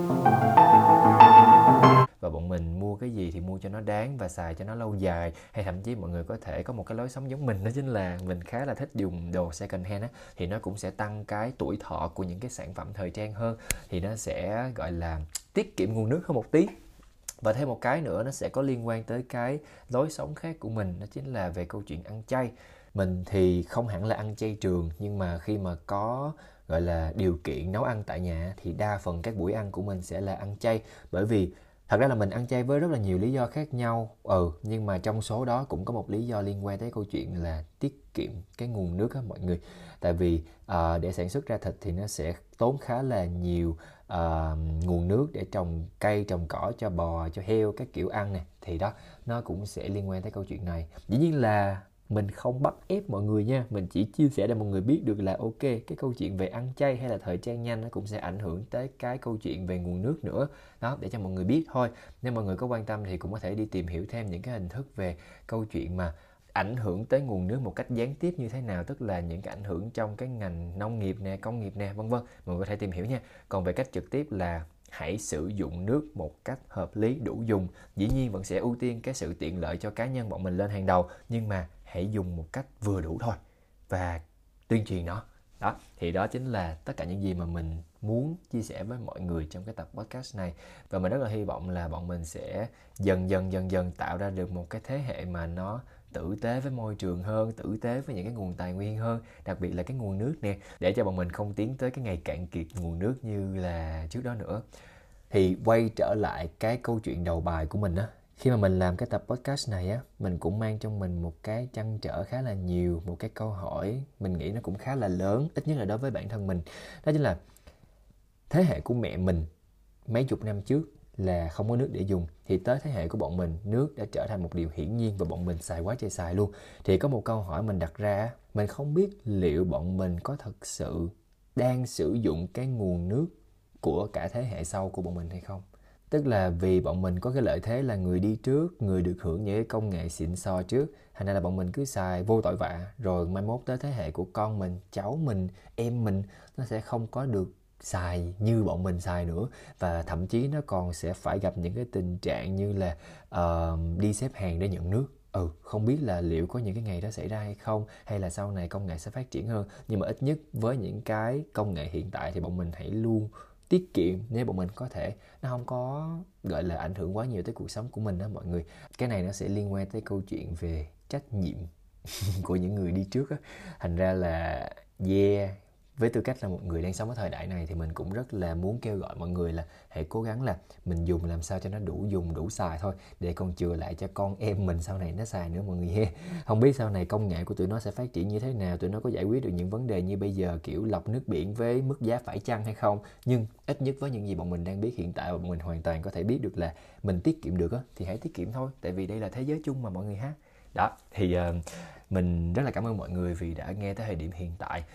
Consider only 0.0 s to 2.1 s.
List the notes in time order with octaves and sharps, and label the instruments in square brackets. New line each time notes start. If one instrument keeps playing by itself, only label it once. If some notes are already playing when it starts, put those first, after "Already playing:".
Already playing: [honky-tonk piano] F3
C3
A2 G5
A2 F5
E3 A5
A2
E3
A2
A#2 A5
A#2
E3
C3
C3 C6